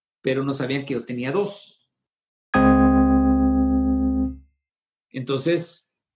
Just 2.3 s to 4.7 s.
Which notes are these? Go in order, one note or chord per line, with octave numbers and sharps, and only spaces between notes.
C#2 G#3 C4 G5 D#6 G#6